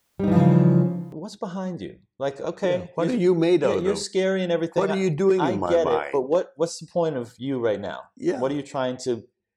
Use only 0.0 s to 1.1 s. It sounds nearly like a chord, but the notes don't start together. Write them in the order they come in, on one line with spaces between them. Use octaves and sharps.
G3 D#4 E3 F3 C#3